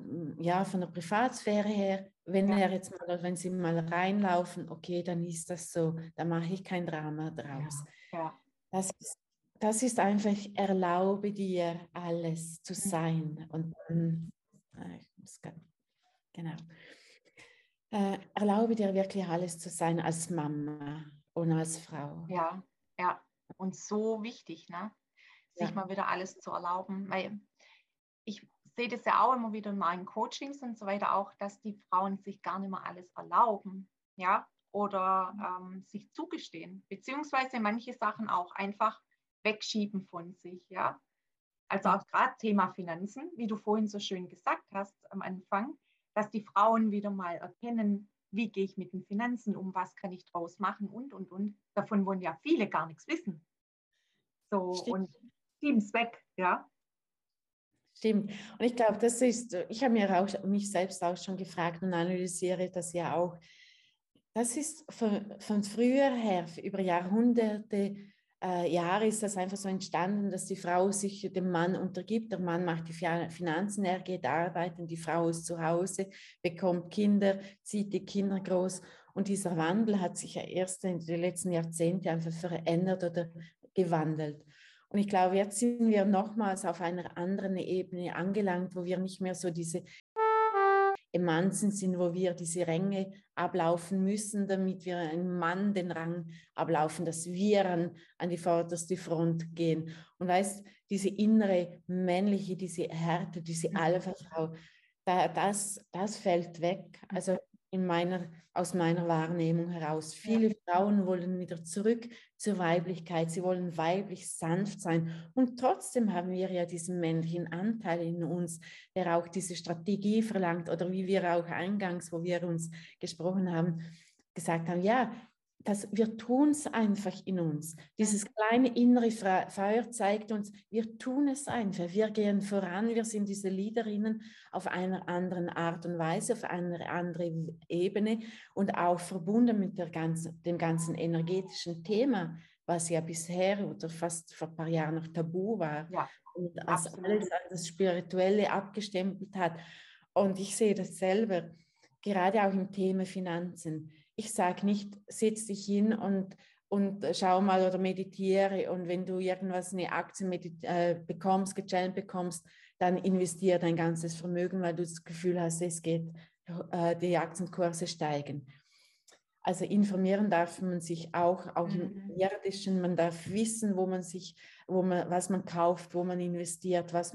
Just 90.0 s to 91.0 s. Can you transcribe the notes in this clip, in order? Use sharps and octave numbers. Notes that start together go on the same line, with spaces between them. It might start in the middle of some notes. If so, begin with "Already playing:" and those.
A4
G4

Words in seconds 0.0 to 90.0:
ja, von der Privatsphäre her. Wenn ja. er jetzt mal, wenn sie mal reinlaufen, okay, dann ist das so, da mache ich kein Drama draus. Ja. ja. Das, ist, das ist einfach, erlaube dir alles zu mhm. sein. Und äh, genau. Äh, erlaube dir wirklich alles zu sein als Mama und als Frau. Ja, ja. Und so wichtig, ne? sich ja. mal wieder alles zu erlauben. Weil ich sehe das ja auch immer wieder in meinen Coachings und so weiter auch, dass die Frauen sich gar nicht mehr alles erlauben, ja, oder mhm. ähm, sich zugestehen, beziehungsweise manche Sachen auch einfach wegschieben von sich, ja. Also auch gerade Thema Finanzen, wie du vorhin so schön gesagt hast am Anfang, dass die Frauen wieder mal erkennen, wie gehe ich mit den Finanzen um, was kann ich draus machen und, und, und. Davon wollen ja viele gar nichts wissen. So, Stimmt. und es weg, ja. Stimmt. Und ich glaube, das ist, ich habe mir auch mich selbst auch schon gefragt und analysiere das ja auch. Das ist von, von früher her, über Jahrhunderte, Jahre ist das einfach so entstanden, dass die Frau sich dem Mann untergibt. Der Mann macht die Finanzen, er geht arbeiten, die Frau ist zu Hause, bekommt Kinder, zieht die Kinder groß. Und dieser Wandel hat sich ja erst in den letzten Jahrzehnten einfach verändert oder gewandelt. Und ich glaube, jetzt sind wir nochmals auf einer anderen Ebene angelangt, wo wir nicht mehr so diese